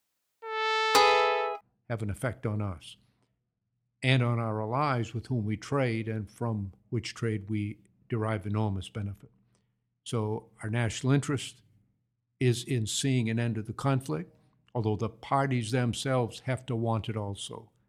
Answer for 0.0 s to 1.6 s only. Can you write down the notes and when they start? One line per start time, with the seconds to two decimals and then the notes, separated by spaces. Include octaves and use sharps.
0.45 A4
0.95 G#4 B4 E5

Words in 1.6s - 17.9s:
have an effect on us and on our allies with whom we trade and from which trade we derive enormous benefit. So, our national interest is in seeing an end to the conflict, although the parties themselves have to want it also.